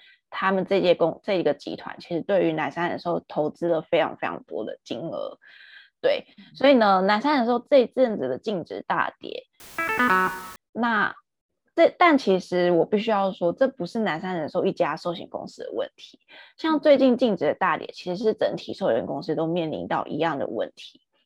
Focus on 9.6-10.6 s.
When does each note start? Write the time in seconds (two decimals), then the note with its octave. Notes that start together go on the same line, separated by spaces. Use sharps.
9.78 E4
9.89 A4
9.99 B3
10.10 F#3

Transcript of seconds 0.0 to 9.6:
他们这届公这一个集团，其实对于南山人寿投资了非常非常多的金额，对，所以呢，南山人寿这一阵子的净值大跌，